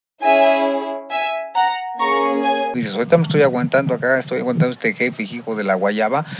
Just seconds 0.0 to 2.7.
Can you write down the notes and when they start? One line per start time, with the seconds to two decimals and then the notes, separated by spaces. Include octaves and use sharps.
0.23 C#4 E4 G#4 E5 G#5
1.11 E5 G#5
1.55 F#5 A#5
1.99 A#3 C#4 G#4 A#5 C#6
2.44 G#5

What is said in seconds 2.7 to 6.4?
Dices, ahorita me estoy aguantando acá, estoy aguantando este jefe, hijo de la guayaba,